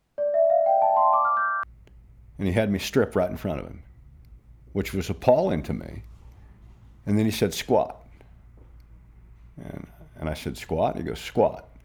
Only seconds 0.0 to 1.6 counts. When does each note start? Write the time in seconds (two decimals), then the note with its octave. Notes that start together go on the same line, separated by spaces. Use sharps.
0.18 D5
0.34 E5
0.50 F5
0.66 G5
0.82 A5
0.97 C6
1.13 D6
1.25 F6
1.37 G6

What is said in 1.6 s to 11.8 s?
And he had me strip right in front of him, which was appalling to me. And then he said squat. And, and I said squat. And he goes squat.